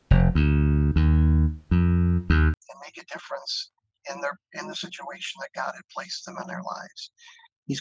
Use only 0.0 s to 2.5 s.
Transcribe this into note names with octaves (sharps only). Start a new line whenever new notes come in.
F1
D2
D#2
F2
D#2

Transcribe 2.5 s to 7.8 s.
and make a difference in their in the situation that God had placed them in their lives. He's